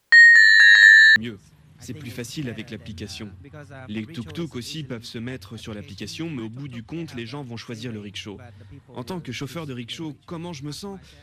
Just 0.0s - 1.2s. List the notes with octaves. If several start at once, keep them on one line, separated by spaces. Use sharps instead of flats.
A#6
A6
G#6
A#6
A6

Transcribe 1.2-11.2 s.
mieux. C'est plus facile avec l'application. Les tuk-tuk aussi peuvent se mettre sur l'application, mais au bout du compte, les gens vont choisir le rickshaw. En tant que chauffeur de rickshaw, comment je me sens?